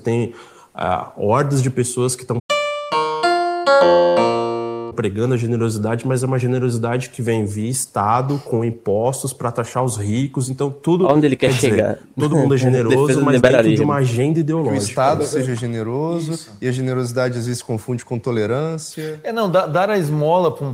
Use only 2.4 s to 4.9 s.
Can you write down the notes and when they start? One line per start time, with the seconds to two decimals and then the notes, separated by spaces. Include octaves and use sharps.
2.50 D5
2.92 D#3
3.23 F4
3.67 C#4
3.81 F2
4.17 A#2